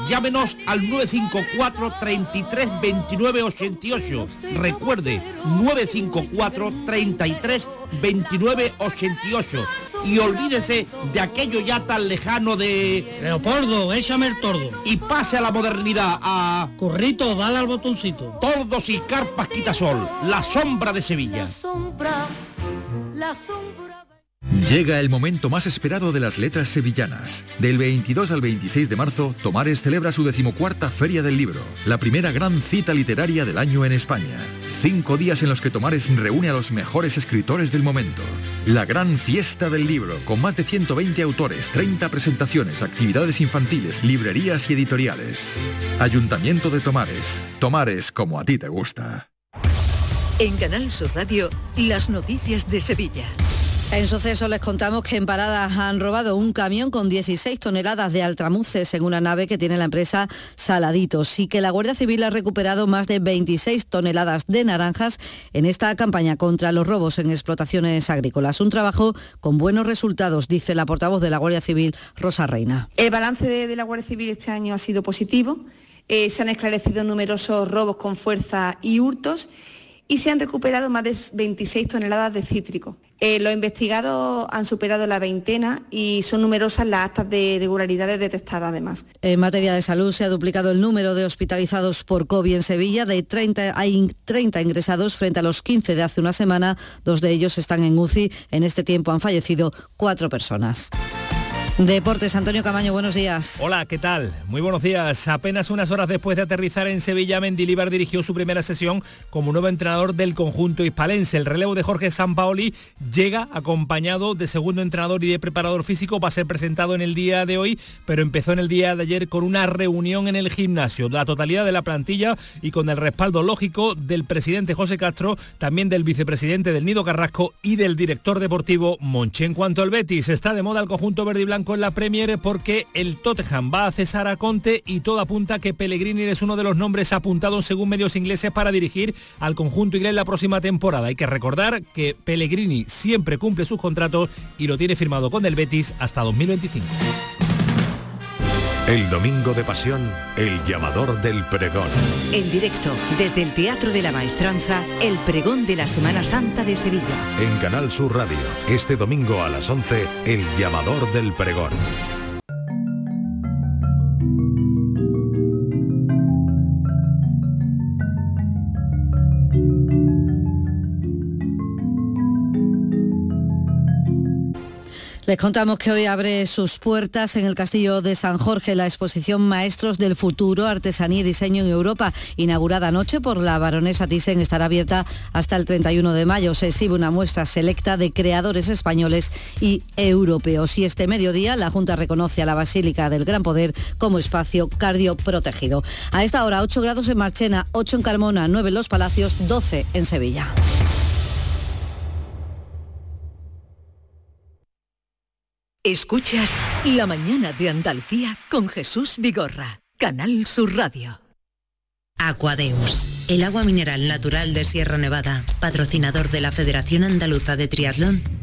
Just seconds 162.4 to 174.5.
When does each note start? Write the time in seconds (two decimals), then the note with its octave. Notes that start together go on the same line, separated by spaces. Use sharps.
162.49 D3
162.68 F#3 A#3
162.87 D3
163.06 F#3 A#3
163.24 D#2
163.44 C#3 F3 A3
163.63 D#2
163.82 C#3 F3 A3
164.00 A#2
164.20 G3 B3 E4
164.39 A#2
164.57 G3 B3 E4
164.76 A#2
164.96 F3 A#3 D#4 G4
165.15 A#2
165.34 F3 A#3 D#4 G4
165.53 C3
165.71 E3 A3 C4 D#4
165.90 C3
166.09 E3 A3 C4 D#4
166.28 E2
166.48 C#3 E3
166.66 E2
166.86 C#3 E3
167.04 C#3
167.23 F#3 A#3
167.43 C#3
167.61 F#3 A#3
167.80 F#2
168.00 D#3 G#3
168.18 F#2
168.37 D#3 G#3
168.56 D2
168.75 C#3 F3
168.93 D2
169.13 C#3 F3
169.32 C3
169.51 E3 A3 D4 F#4
169.70 C3
169.89 E3 A3 D4 F#4
170.08 F2
170.27 D3 F#3
170.45 F2
170.65 D3 F#3
170.84 E3
171.02 G#3 C#4 F4
171.22 E3
171.41 G#3 C#4 F4
171.59 A2
171.78 F3 G#3 B3
171.98 A2
172.16 F3 G#3 B3
172.35 E3
172.54 G3 B3 D#4 G#4
172.74 E3
172.92 G3 B3 D#4 G#4
173.12 F2
173.30 C3 E3
173.50 F2
173.68 C3 E3
173.88 F3
174.06 G#3 C4 F4
174.25 F3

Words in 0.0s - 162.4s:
Llámenos al 954 33 29 88. Recuerde, 954 33 29 88 y olvídese de aquello ya tan lejano de... Leopoldo, échame el tordo. Y pase a la modernidad, a... Corrito, dale al botoncito. Tordos y carpas quitasol, la sombra de Sevilla. La sombra, la sombra... Llega el momento más esperado de las letras sevillanas. Del 22 al 26 de marzo, Tomares celebra su decimocuarta Feria del Libro, la primera gran cita literaria del año en España. Cinco días en los que Tomares reúne a los mejores escritores del momento. La gran fiesta del libro, con más de 120 autores, 30 presentaciones, actividades infantiles, librerías y editoriales. Ayuntamiento de Tomares. Tomares como a ti te gusta. En Canal Sur Radio, las noticias de Sevilla. En suceso les contamos que en Paradas han robado un camión con 16 toneladas de altramuces en una nave que tiene la empresa Saladitos y que la Guardia Civil ha recuperado más de 26 toneladas de naranjas en esta campaña contra los robos en explotaciones agrícolas. Un trabajo con buenos resultados, dice la portavoz de la Guardia Civil, Rosa Reina. El balance de, la Guardia Civil este año ha sido positivo. Eh, se han esclarecido numerosos robos con fuerza y hurtos y se han recuperado más de 26 toneladas de cítrico. Eh, los investigados han superado la veintena y son numerosas las actas de irregularidades detectadas además. En materia de salud se ha duplicado el número de hospitalizados por COVID en Sevilla. De 30, hay 30 ingresados frente a los 15 de hace una semana. Dos de ellos están en UCI. En este tiempo han fallecido cuatro personas. Deportes, Antonio Camaño, buenos días. Hola, ¿qué tal? Muy buenos días. Apenas unas horas después de aterrizar en Sevilla, Mendilibar dirigió su primera sesión como nuevo entrenador del conjunto hispalense. El relevo de Jorge Sampaoli llega acompañado de segundo entrenador y de preparador físico. Va a ser presentado en el día de hoy, pero empezó en el día de ayer con una reunión en el gimnasio. La totalidad de la plantilla y con el respaldo lógico del presidente José Castro, también del vicepresidente del Nido Carrasco y del director deportivo Monche. En cuanto al Betis, está de moda el conjunto verde y blanco en la Premier porque el Tottenham va a cesar a Conte y todo apunta que Pellegrini es uno de los nombres apuntados según medios ingleses para dirigir al conjunto inglés la próxima temporada. Hay que recordar que Pellegrini siempre cumple sus contratos y lo tiene firmado con el Betis hasta 2025. El domingo de pasión, el llamador del pregón. En directo, desde el Teatro de la Maestranza, el pregón de la Semana Santa de Sevilla. En Canal Sur Radio, este domingo a las 11, el llamador del pregón.